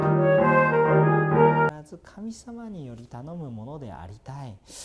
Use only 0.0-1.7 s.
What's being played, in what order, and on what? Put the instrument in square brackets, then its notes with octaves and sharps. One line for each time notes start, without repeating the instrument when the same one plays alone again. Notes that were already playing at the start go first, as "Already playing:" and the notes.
Already playing: [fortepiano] D#3 G3
[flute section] C#5
[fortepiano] D#2 [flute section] C5
[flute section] A#4
C5
[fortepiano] D#3 G3 [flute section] A#4
[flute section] G#4
G#4
[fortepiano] D#2 [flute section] A#4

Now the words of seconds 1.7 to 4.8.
ず神様により頼むものでありたい、